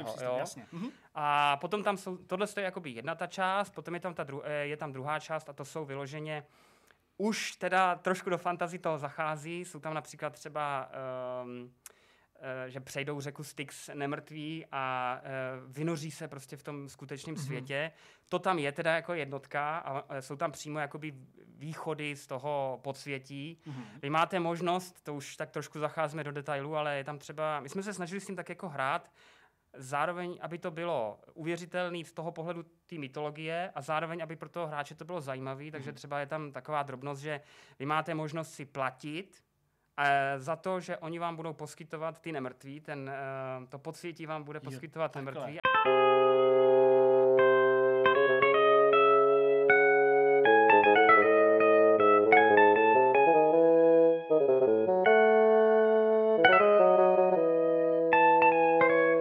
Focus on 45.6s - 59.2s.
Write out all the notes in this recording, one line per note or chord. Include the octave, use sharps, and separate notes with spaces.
C5
A4
C3 G#4
C5
C5
C#3 C#5
C3
C#3 C#5
D#5
E5
F#5
A2 G#5
G#2 A5
G#2 G#5
A2 F#5
E5
G#2
A2 D#5
D#5
G#2 E5
A2
F#5
G#5
G#2
A5
A2 A5
C3
C#3 G#5
E3
D#3
E3
D#3
C#3
C3
C3
A2
F#3
A3 F#5
E3
F#5
F#3 E5
G#3 D#5
F#3
F#3
F#3
F#3
E3
A5
A5
G#5
C5
C#5